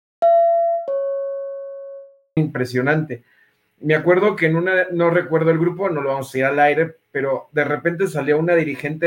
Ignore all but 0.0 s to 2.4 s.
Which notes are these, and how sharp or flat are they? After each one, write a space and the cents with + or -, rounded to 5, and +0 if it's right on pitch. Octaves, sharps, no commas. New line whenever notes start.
E5 +45
C#5 -10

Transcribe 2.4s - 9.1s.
impresionante me acuerdo que en una, no recuerdo el grupo, no lo vamos a ir al aire, pero de repente salió una dirigente